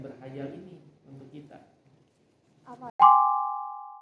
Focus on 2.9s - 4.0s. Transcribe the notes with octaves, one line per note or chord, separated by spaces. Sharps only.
G5 G#5 C6 D6